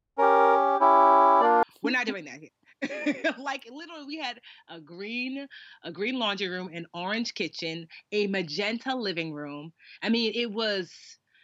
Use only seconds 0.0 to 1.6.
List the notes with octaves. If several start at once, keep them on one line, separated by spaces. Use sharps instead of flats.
C#4 G4 A#4
C#4 E4 G4
A#3 D4 F4 D5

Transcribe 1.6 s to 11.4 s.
We're not doing that here. like literally, we had a green, a green laundry room, an orange kitchen, a magenta living room. I mean, it was